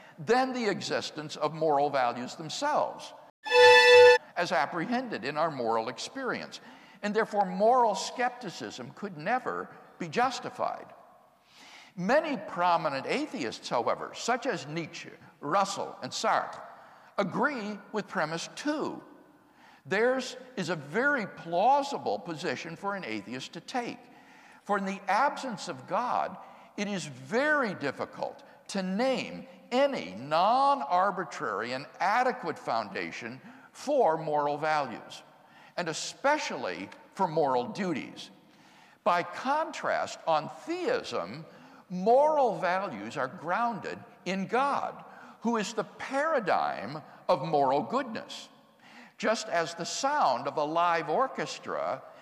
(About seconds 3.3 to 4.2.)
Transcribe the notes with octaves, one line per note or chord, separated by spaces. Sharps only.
B4 A5 A6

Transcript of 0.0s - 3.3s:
than the existence of moral values themselves,